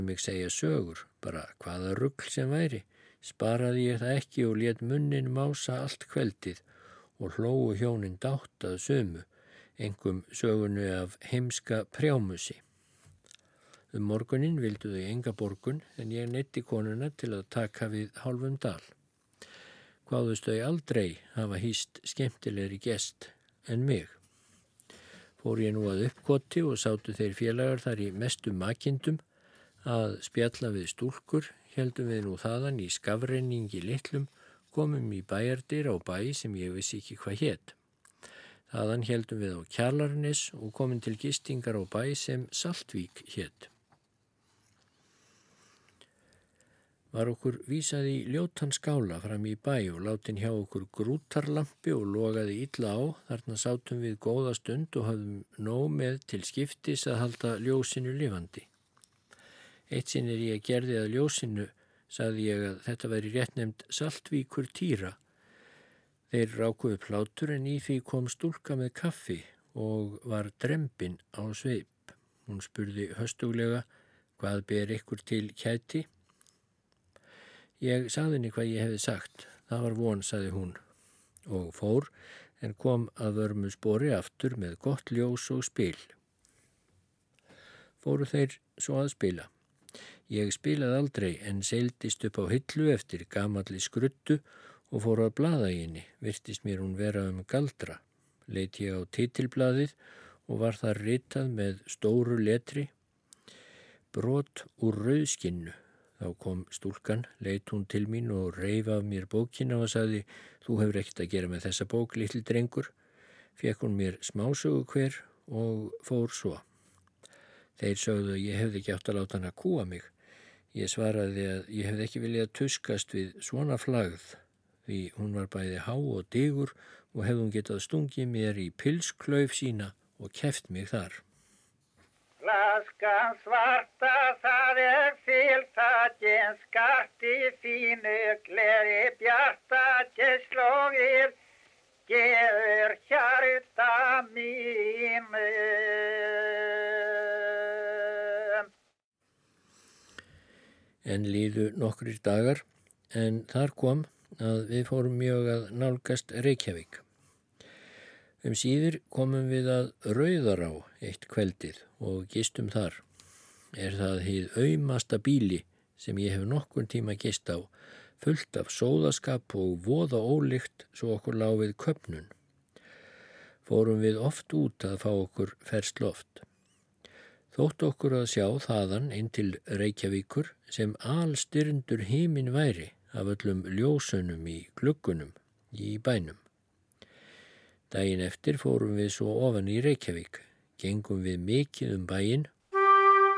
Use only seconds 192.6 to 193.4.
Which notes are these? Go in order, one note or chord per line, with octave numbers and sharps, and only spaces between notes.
G4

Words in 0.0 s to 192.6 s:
mig segja sögur, bara hvaða ruggl sem væri. Sparaði ég það ekki og let munnin mása allt kveldið og hlóu hjónin dáttað sömu, engum sögunu af heimska prjámusi. Um morgunin vildu þau enga borgun en ég netti konuna til að taka við hálfum dal hvaðust þau aldrei hafa hýst skemmtilegri gest en mig. Fór ég nú að uppkoti og sátu þeir félagar þar í mestu makindum að spjalla við stúlkur, heldum við nú þaðan í skafrenningi litlum, komum í bæjardir á bæ sem ég vissi ekki hvað hétt. Þaðan heldum við á Kjallarnes og komum til gistingar á bæ sem Saltvík hétt. var okkur vísað í ljótan skála fram í bæ og látin hjá okkur grútarlampi og logaði illa á. Þarna sátum við góða stund og hafðum nóg með til skiptis að halda ljósinu lifandi. Eitt sinn er ég gerði að ljósinu, saði ég að þetta væri rétt nefnd Saltvíkur týra. Þeir rákuðu plátur en í því kom stúlka með kaffi og var drempin á sveip. Hún spurði höstuglega hvað ber ykkur til kæti Ég sagði henni hvað ég hefði sagt. Það var von, sagði hún og fór en kom að vörmu spori aftur með gott ljós og spil. Fóru þeir svo að spila. Ég spilaði aldrei en seildist upp á hillu eftir gamalli skruttu og fóru að blada í henni. Virtist mér hún vera um galdra. Leit ég á titilbladið og var þar ritað með stóru letri brot úr rauðskinnu Þá kom stúlkan, leitt hún til mín og reyf af mér bókina og saði þú hefur ekkert að gera með þessa bók, litli drengur. Fekk hún mér smásögu hver og fór svo. Þeir sögðu að ég hefði ekki átt að láta hann að kúa mig. Ég svaraði að ég hefði ekki viljað tuskast við svona flagð því hún var bæði há og digur og hefði hún getað stungið mér í pilsklauf sína og keft mig þar. Flaskan svarta það er fylgtakin skart í fínu gleri bjarta gesslógir gefur hjarta mínu. En líðu nokkrir dagar en þar kom að við fórum mjög að nálgast Reykjavík. Um síður komum við að Rauðará eitt kveldið og gistum þar. Er það hýð auðmasta bíli sem ég hef nokkur tíma gist á, fullt af sóðaskap og voða ólikt svo okkur láfið köpnun. Fórum við oft út að fá okkur ferst loft. Þótt okkur að sjá þaðan inn til Reykjavíkur sem allstyrndur heimin væri af öllum ljósunum í gluggunum í bænum. Dægin eftir fórum við svo ofan í Reykjavík, gengum við mikið um bæin